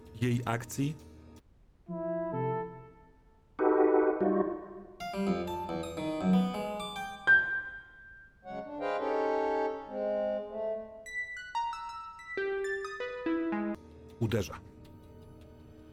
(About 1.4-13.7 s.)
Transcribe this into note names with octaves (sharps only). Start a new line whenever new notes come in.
F3 E4
C3 A4
D#4 F#4 G4 A4 B4
G3 D#4 F4 F#4
F5
G3
F2
A5
E2
D#6
D#3
F#2
B3
G#3
D6
G5
G6
C#3 F#3 G#3 C#5 F#5
D4
G#4 B4 C5 D#5 F5 G5
C#4 D#4 G4 A4 C#5
G#3 C4
A3
B6
F#6
A#5
E6
E6
B6
G4
A6
D#6
B4
E4
G#3